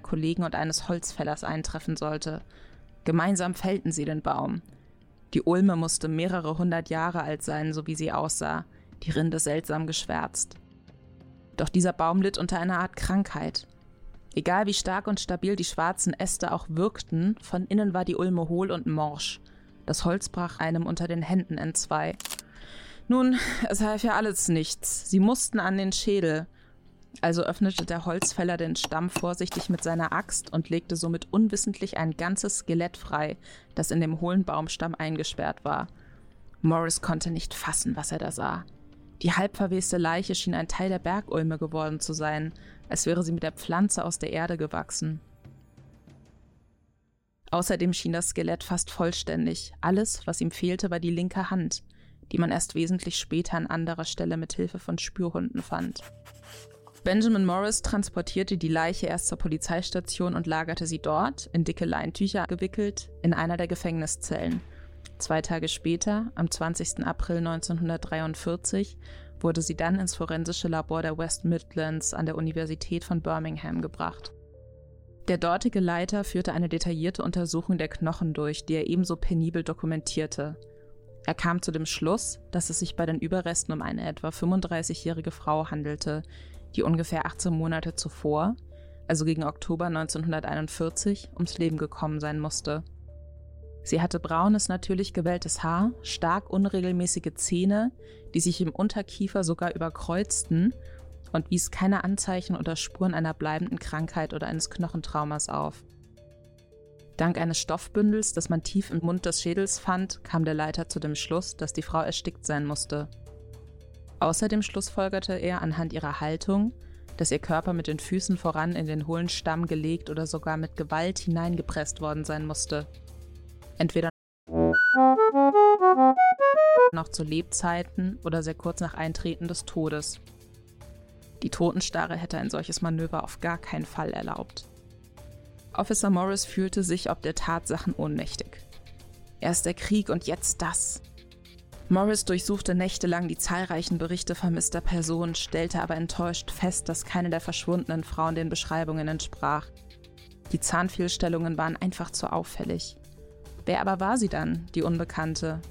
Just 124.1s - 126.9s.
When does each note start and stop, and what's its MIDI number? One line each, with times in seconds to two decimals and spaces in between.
124.50 124.71 40
124.74 124.95 90
124.96 125.13 60
125.17 125.28 69
125.34 125.49 61
125.54 125.74 68
125.81 125.92 66
125.96 126.10 60
126.18 126.31 78
126.40 126.53 73
126.56 126.77 75
126.77 126.87 71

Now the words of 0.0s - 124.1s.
Kollegen und eines Holzfällers eintreffen sollte. Gemeinsam fällten sie den Baum. Die Ulme musste mehrere hundert Jahre alt sein, so wie sie aussah, die Rinde seltsam geschwärzt. Doch dieser Baum litt unter einer Art Krankheit. Egal wie stark und stabil die schwarzen Äste auch wirkten, von innen war die Ulme hohl und morsch. Das Holz brach einem unter den Händen entzwei. Nun, es half ja alles nichts. Sie mussten an den Schädel. Also öffnete der Holzfäller den Stamm vorsichtig mit seiner Axt und legte somit unwissentlich ein ganzes Skelett frei, das in dem hohlen Baumstamm eingesperrt war. Morris konnte nicht fassen, was er da sah. Die halbverweste Leiche schien ein Teil der Bergulme geworden zu sein, als wäre sie mit der Pflanze aus der Erde gewachsen. Außerdem schien das Skelett fast vollständig. Alles, was ihm fehlte, war die linke Hand, die man erst wesentlich später an anderer Stelle mit Hilfe von Spürhunden fand. Benjamin Morris transportierte die Leiche erst zur Polizeistation und lagerte sie dort, in dicke Leintücher gewickelt, in einer der Gefängniszellen– Zwei Tage später, am 20. April 1943, wurde sie dann ins forensische Labor der West Midlands an der Universität von Birmingham gebracht. Der dortige Leiter führte eine detaillierte Untersuchung der Knochen durch, die er ebenso penibel dokumentierte. Er kam zu dem Schluss, dass es sich bei den Überresten um eine etwa 35-jährige Frau handelte, die ungefähr 18 Monate zuvor, also gegen Oktober 1941, ums Leben gekommen sein musste. Sie hatte braunes, natürlich gewelltes Haar, stark unregelmäßige Zähne, die sich im Unterkiefer sogar überkreuzten und wies keine Anzeichen oder Spuren einer bleibenden Krankheit oder eines Knochentraumas auf. Dank eines Stoffbündels, das man tief im Mund des Schädels fand, kam der Leiter zu dem Schluss, dass die Frau erstickt sein musste. Außerdem schlussfolgerte er anhand ihrer Haltung, dass ihr Körper mit den Füßen voran in den hohlen Stamm gelegt oder sogar mit Gewalt hineingepresst worden sein musste entweder